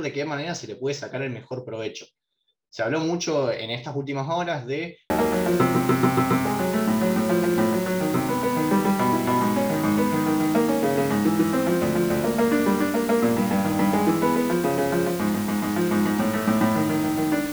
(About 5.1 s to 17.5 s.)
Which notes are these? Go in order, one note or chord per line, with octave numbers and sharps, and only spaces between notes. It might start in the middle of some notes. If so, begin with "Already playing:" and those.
Already playing: D#2 F#3
A#3
F#3
F3
C3
C3
C3
C3
C3
C3
G#3
F#3
A3
A2
F#3
A2
F3
F3
A2
F#3
F#3
D#3
C3
B3
B3
D#3
G3
G3
B2
E4
B2
G#2
C#4
D#3
G#2
B3
D#3
D#3
D#3
A#3
C#4
C#3
C#3
G#2
E3
E3
C4
F3
D2
F3
D2
A#3
A#3
D4
G3
D4
A#3
A#3
A#2
G2
G2
D#3
G2
G#3
E3
B3
B3
F3
C#3
C#3
F3
F3
G#2
G#2
G#2
G#2
F3
G#2
G#2
A2
A3
A2
A2
D#3
D#3
D#3
D#3
D4